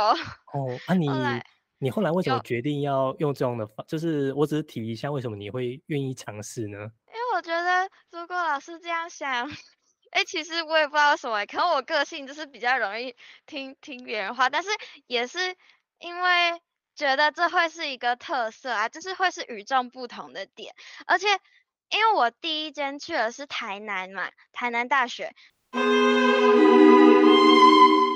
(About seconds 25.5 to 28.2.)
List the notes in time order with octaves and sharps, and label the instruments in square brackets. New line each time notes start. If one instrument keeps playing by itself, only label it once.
[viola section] B3 G#4 [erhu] C5
[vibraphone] D#4 G4 [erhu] B5
[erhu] C6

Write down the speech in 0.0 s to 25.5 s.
哦，那你。你后来为什么决定要用这样的方？就是我只是提一下，为什么你会愿意尝试呢？因为我觉得，如果老师这样想，哎，其实我也不知道为什么，可能我个性就是比较容易听听别人话，但是也是因为觉得这会是一个特色啊，就是会是与众不同的点。而且因为我第一间去的是台南嘛，台南大学，